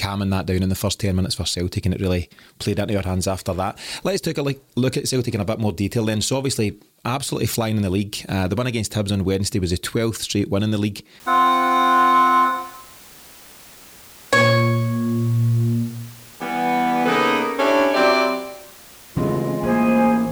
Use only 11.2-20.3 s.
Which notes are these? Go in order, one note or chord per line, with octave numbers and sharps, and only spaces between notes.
C4 F4 F#5
A#2 C#5
E3 G3 B3
C#3 A#3 B3 D#4 A4 B4
C#4 D4 E4 G4 A4 C#5
F#3 C4 E4 G4 D5
A1 C#3 E3 G#3 C4 F4
A1 A#3 G#4 C5 G#5